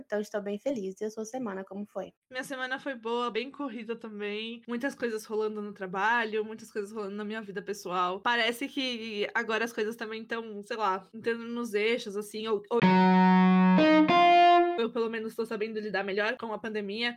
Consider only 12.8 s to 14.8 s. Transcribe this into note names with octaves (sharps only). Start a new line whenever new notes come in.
F#3
D#4
F4